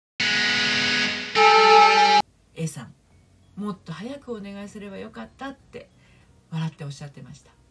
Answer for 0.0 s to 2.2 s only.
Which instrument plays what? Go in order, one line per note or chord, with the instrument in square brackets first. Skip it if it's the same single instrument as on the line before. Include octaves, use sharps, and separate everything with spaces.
[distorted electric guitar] G#3 B3
[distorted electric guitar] G3 [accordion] A4 [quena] G#5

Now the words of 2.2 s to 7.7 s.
A さん もっと早くお願いすればよかったって笑っておっしゃってました。